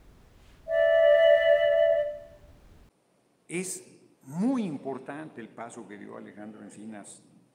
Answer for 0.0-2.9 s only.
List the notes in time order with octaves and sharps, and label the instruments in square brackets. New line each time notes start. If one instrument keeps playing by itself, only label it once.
[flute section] D5 E5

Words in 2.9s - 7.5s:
Es muy importante el paso que dio Alejandro Encinas